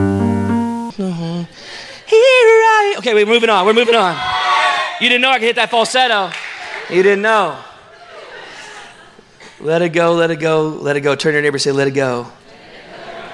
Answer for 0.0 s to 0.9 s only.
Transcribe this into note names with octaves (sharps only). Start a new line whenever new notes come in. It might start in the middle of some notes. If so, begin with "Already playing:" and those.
Already playing: G2
A#3
A#3